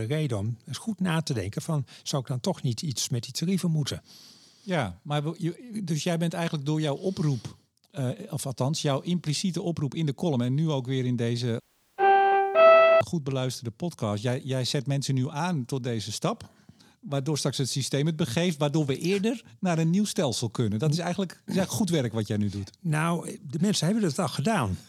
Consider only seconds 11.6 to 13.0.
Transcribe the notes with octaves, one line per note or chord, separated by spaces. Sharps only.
G4
E5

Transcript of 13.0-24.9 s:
goed beluisterde podcast, jij, jij zet mensen nu aan tot deze stap, waardoor straks het systeem het begeeft, waardoor we eerder naar een nieuw stelsel kunnen. Dat is eigenlijk, dat is eigenlijk goed werk wat jij nu doet. Nou, de mensen hebben het al gedaan.